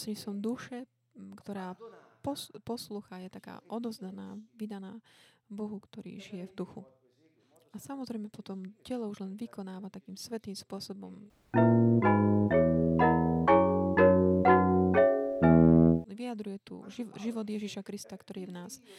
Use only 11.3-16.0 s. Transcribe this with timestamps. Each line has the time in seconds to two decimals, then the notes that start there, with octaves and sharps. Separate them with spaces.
11.54 A#2 C#4 E4 B4 E5
12.02 G#2 F#4 B4 D#5 G#5 B5
12.51 E2 G#4 C#5 E5
12.99 E4 A#4 D#5 F#5 B5
13.48 F#2 E4 G#4 C#5 G#5 C#6
13.96 F#2 D#4 F#4 A#4 C#5
14.45 F#2 D#4 F#4 B4 F#5
14.94 C#4 G#4 C#5 E5
15.42 E2 B4 E5 G#5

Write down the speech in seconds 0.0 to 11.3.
som duše, ktorá pos, poslucha, je taká odozdaná, vydaná Bohu, ktorý žije v duchu. A samozrejme potom telo už len vykonáva takým svetým spôsobom.